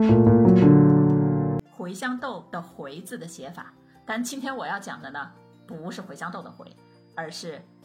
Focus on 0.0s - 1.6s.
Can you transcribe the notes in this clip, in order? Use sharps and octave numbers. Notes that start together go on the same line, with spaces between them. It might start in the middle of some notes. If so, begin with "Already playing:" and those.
Already playing: A3
A#2
A#2
F#3
D3